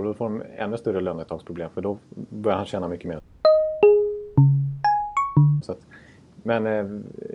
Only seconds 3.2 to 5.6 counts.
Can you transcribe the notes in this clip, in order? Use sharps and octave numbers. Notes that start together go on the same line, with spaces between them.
D#5
G#4
C#3
G#5
C#6
D3